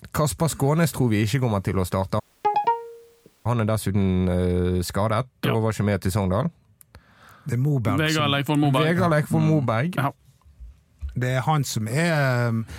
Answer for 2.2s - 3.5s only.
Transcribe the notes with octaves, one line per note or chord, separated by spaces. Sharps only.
G#4
G#5
A#4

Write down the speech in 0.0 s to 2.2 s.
Kasper Skånes tror vi ikke kommer til å starte.